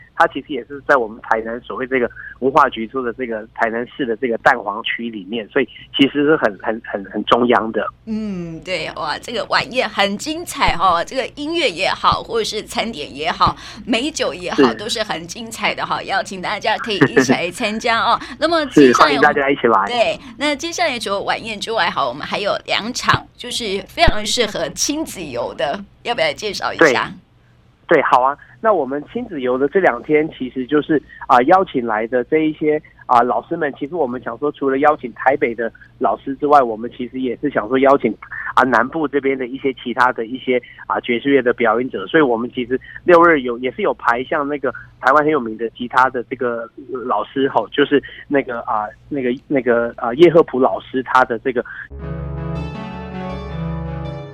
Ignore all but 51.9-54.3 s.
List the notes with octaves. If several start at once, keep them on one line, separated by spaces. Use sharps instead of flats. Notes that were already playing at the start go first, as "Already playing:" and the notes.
Already playing: C#2
C#3 E3 G#3
C#2
C#3 E3 G#3
D2 A4
C#3 F#3 A3
D2
C#3 F#3 A3
C#5
C#2 D5
C#3 E3
C#2
C#3 E3
G#2 D5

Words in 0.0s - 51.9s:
它其实也是在我们台南所谓这个文化局做的这个台南市的这个蛋黄区里面，所以其实是很很很很中央的。嗯，对，哇，这个晚宴很精彩哈、哦，这个音乐也好，或者是餐点也好，美酒也好，是都是很精彩的哈。邀请大家可以一起来参加哦。那么接下来大家一起来。对，那接下来除了晚宴之外，好，我们还有两场，就是非常适合亲子游的，要不要介绍一下？对，好啊。那我们亲子游的这两天，其实就是啊、邀请来的这一些啊、老师们。其实我们想说，除了邀请台北的老师之外，我们其实也是想说邀请啊南部这边的一些其他的一些啊爵士乐的表演者。所以我们其实六日有也是有排像那个台湾很有名的吉他的这个老师吼，就是那个啊那个那个啊叶赫普老师他的这个